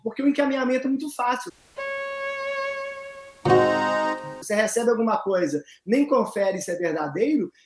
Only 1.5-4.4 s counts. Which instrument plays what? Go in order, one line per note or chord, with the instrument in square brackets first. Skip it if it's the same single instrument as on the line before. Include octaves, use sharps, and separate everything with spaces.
[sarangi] C#5
[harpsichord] A#2 F#4 [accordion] G#3 D#4 A#5 [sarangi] C4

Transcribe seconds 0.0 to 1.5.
Porque o encaminhamento é muito fácil.